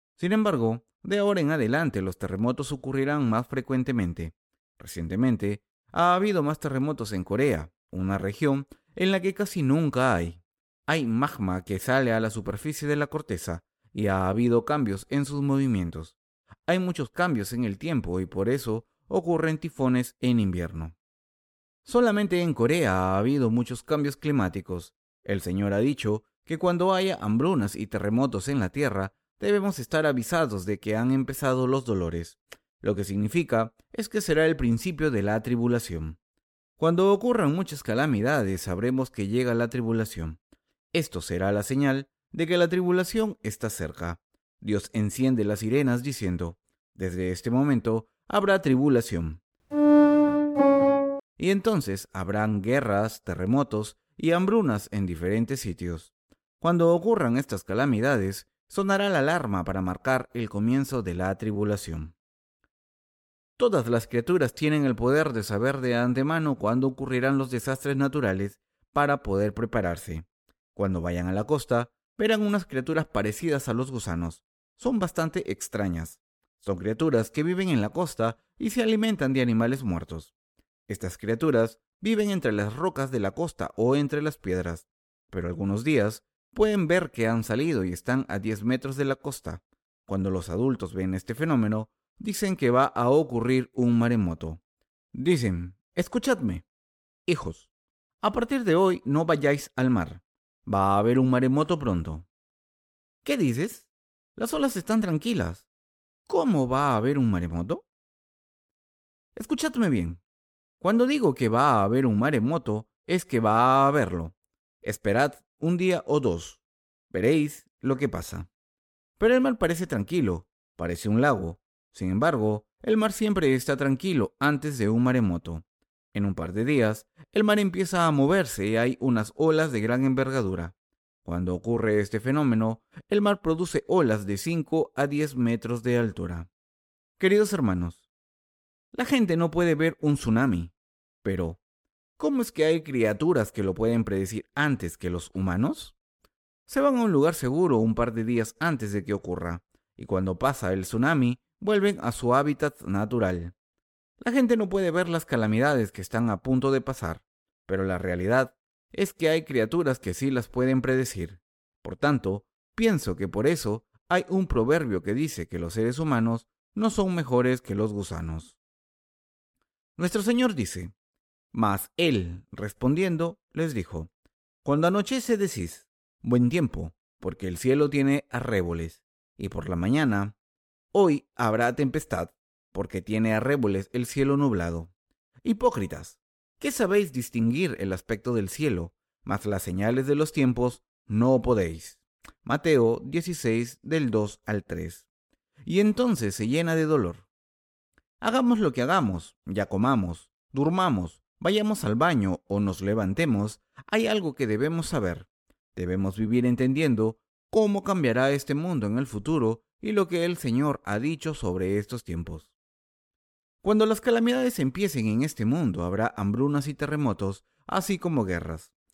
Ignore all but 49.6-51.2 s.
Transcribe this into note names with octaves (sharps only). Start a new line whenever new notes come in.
D4
C#4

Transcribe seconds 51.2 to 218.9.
y entonces habrán guerras, terremotos y hambrunas en diferentes sitios. Cuando ocurran estas calamidades, sonará la alarma para marcar el comienzo de la tribulación. Todas las criaturas tienen el poder de saber de antemano cuándo ocurrirán los desastres naturales para poder prepararse. Cuando vayan a la costa, verán unas criaturas parecidas a los gusanos. Son bastante extrañas. Son criaturas que viven en la costa y se alimentan de animales muertos. Estas criaturas viven entre las rocas de la costa o entre las piedras, pero algunos días pueden ver que han salido y están a 10 metros de la costa. Cuando los adultos ven este fenómeno, dicen que va a ocurrir un maremoto. Dicen, escuchadme, hijos, a partir de hoy no vayáis al mar. Va a haber un maremoto pronto. ¿Qué dices? Las olas están tranquilas. ¿Cómo va a haber un maremoto? Escuchadme bien. Cuando digo que va a haber un maremoto, es que va a haberlo. Esperad un día o dos. Veréis lo que pasa. Pero el mar parece tranquilo, parece un lago. Sin embargo, el mar siempre está tranquilo antes de un maremoto. En un par de días, el mar empieza a moverse y hay unas olas de gran envergadura. Cuando ocurre este fenómeno, el mar produce olas de 5 a 10 metros de altura. Queridos hermanos, la gente no puede ver un tsunami, pero ¿cómo es que hay criaturas que lo pueden predecir antes que los humanos? Se van a un lugar seguro un par de días antes de que ocurra, y cuando pasa el tsunami, vuelven a su hábitat natural. La gente no puede ver las calamidades que están a punto de pasar, pero la realidad es que hay criaturas que sí las pueden predecir. Por tanto, pienso que por eso hay un proverbio que dice que los seres humanos no son mejores que los gusanos. Nuestro Señor dice, mas él, respondiendo, les dijo, Cuando anochece decís, buen tiempo, porque el cielo tiene arréboles, y por la mañana, hoy habrá tempestad, porque tiene arréboles el cielo nublado. Hipócritas, ¿qué sabéis distinguir el aspecto del cielo, mas las señales de los tiempos no podéis? Mateo 16 del 2 al 3. Y entonces se llena de dolor. Hagamos lo que hagamos, ya comamos, durmamos, vayamos al baño o nos levantemos, hay algo que debemos saber. Debemos vivir entendiendo cómo cambiará este mundo en el futuro y lo que el Señor ha dicho sobre estos tiempos. Cuando las calamidades empiecen en este mundo, habrá hambrunas y terremotos, así como guerras.